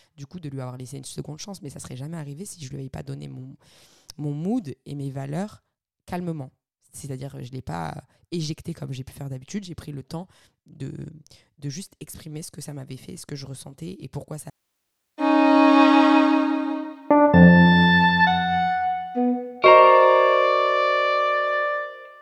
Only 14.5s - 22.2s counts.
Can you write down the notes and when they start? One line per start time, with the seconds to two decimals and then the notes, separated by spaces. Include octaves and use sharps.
15.19 C#4 D#4
17.11 D4
17.34 F2 A5
18.27 F#5
19.16 B3
19.64 F#4 A#4 C5 D5 D#5 A#5 C#6